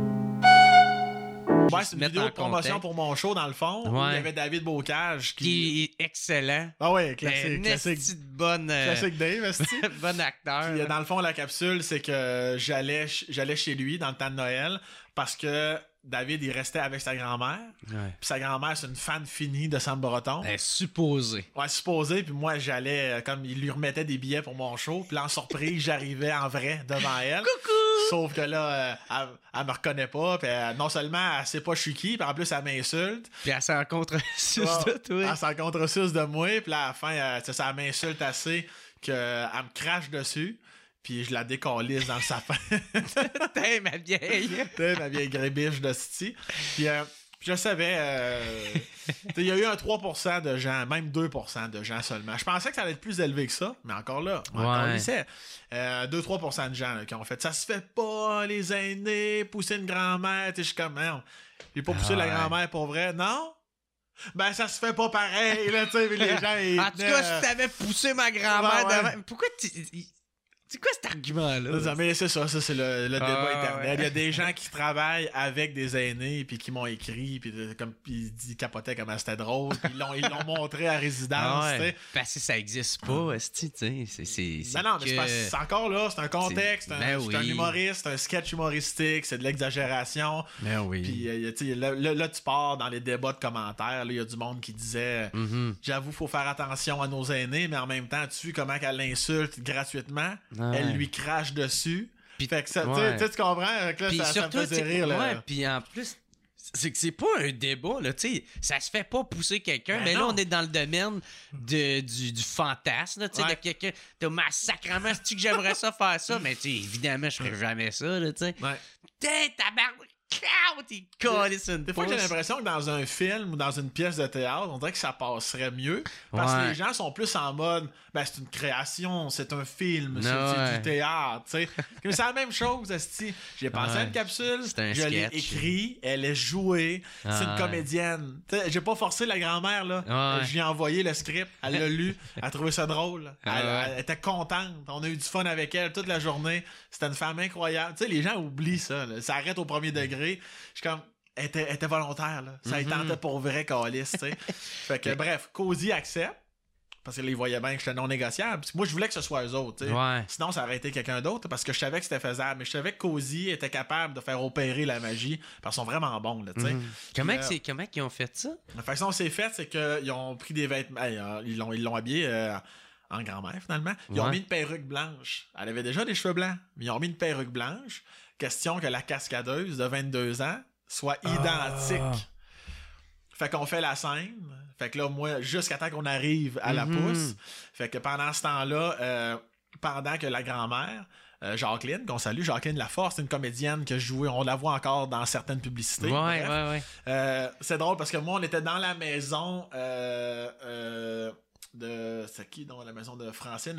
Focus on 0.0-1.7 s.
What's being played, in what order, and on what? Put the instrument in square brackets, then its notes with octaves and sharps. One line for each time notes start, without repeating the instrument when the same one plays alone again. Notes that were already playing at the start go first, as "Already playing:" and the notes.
Already playing: [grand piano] C3 G#3
[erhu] F#5
[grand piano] E3 A3 D4 F#4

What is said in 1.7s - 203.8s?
Ouais, c'est une vidéo de promotion contexte, pour mon show, dans le fond. où il y avait David Bocage qui. Qui est excellent. Ah ouais, classique. Classique, esti de bonne, euh, classique Dave, bon acteur. Puis, euh, dans le fond, la capsule, c'est que j'allais chez lui dans le temps de Noël parce que David, il restait avec sa grand-mère. Ouais. Puis sa grand-mère, c'est une fan finie de Sam Breton. Ben, supposé. Ouais, supposé, puis moi, j'allais, euh, comme il lui remettait des billets pour mon show, puis là, en surprise, j'arrivais en vrai devant elle. Coucou! Sauf que là, euh, elle, elle me reconnaît pas, puis euh, non seulement elle sait pas je suis qui, puis en plus, elle m'insulte. Puis elle s'en contre de toi. Elle s'en contre de moi, puis là, à la fin, euh, ça m'insulte assez qu'elle me crache dessus, puis je la décalisse dans le sapin. Putain, ma vieille. Sais, ma vieille grébiche de City. Puis euh, je savais, euh, il y a eu un 3% de gens, même 2% de gens seulement. Je pensais que ça allait être plus élevé que ça, mais encore là, on Ouais. Euh, 2-3% de gens là, qui ont fait ça se fait pas, les aînés, pousser une grand-mère. Je suis comme, merde. J'ai pas poussé Ah la ouais. grand-mère pour vrai, non? Ben, ça se fait pas pareil, là, tu sais, les gens, ils En tout cas, euh, si t'avais poussé ma grand-mère ouais. devant. Pourquoi tu. C'est quoi cet argument-là? Mais c'est ça, ça c'est le, le débat Ah, éternel. ouais. Il y a des gens qui travaillent avec des aînés puis qui m'ont écrit puis comme ils capotaient comment c'était drôle, puis ils l'ont ils l'ont montré à résidence, Ah ouais. Parce que ça existe pas, tu sais. C'est- C'est. c'est Non, non, mais c'est que- parce que c'est encore là, c'est un contexte, C'est- c'est un, ben c'est un humoriste, c'est un sketch humoristique, c'est de l'exagération. Ben oui. Puis euh, tu sais, là, là, là, tu pars dans les débats de commentaires, là, il y a du monde qui disait Mhm. J'avoue, faut faire attention à nos aînés, mais en même temps, tu vois comment qu'elle l'insulte gratuitement, Ouais. Elle lui crache dessus. Puis- fait que ça, tu ouais. tu tu comprends? Que là, Puis ça, ça surtout, me faisait tu sais, rire. Là. ouais, puis en plus, c'est que c'est pas un débat, là, tu sais. Ça se fait pas pousser quelqu'un, Ben mais là, on est dans le domaine de, du, du fantasme, là, tu sais, Ouais. de quelqu'un. T'as ma sacrement, c'est que j'aimerais ça faire ça, mais tu évidemment, je ferais jamais ça, là, tu sais. Ouais. Putain, tabarnak! T'es une Des fois, j'ai l'impression que dans un film ou dans une pièce de théâtre, on dirait que ça passerait mieux. Parce Ouais. que les gens sont plus en mode, ben, c'est une création, c'est un film, c'est Ouais. du théâtre, tu sais. Mais c'est la même chose, esti. J'ai pensé à Ouais. une capsule, un je l'ai écrit, elle est jouée, c'est une comédienne. J'ai pas forcé la grand-mère, là. Ouais. Je lui ai envoyé le script, elle l'a lu, elle a trouvé ça drôle. Elle, ouais. elle était contente. On a eu du fun avec elle toute la journée. C'était une femme incroyable. Tu sais, les gens oublient ça, là. Ça arrête au premier degré. Je suis comme, elle était, elle était volontaire, là. Ça Mhm. y tentait pour vrai, Calis, tu sais. fait que, bref, Cozy accepte. Parce qu'ils voyaient bien que j'étais non négociable. Moi, je voulais que ce soit eux autres. Ouais. Sinon, ça aurait été quelqu'un d'autre parce que je savais que c'était faisable. Mais je savais que Cozy était capable de faire opérer la magie parce qu'ils sont vraiment bons, là, tu sais. Mhm. Comment, euh, comment qu'ils ont fait ça? la façon dont c'est fait, c'est qu'ils ont pris des vêtements. euh, ils l'ont ils l'ont habillé euh, en grand-mère, finalement. Ils ont mis une perruque blanche. Elle avait déjà des cheveux blancs, mais ils ont mis une perruque blanche. Question que la cascadeuse de 22 ans soit identique. Fait qu'on fait la scène. Fait que là, moi, jusqu'à temps qu'on arrive à la Mhm. pousse. Fait que pendant ce temps-là, euh, pendant que la grand-mère, euh, Jacqueline, qu'on salue, Jacqueline Laforce, c'est une comédienne que je jouais, on la voit encore dans certaines publicités. Ouais, ouais, ouais. Euh, c'est drôle parce que moi, on était dans la maison de. C'est qui dans la maison de Francine?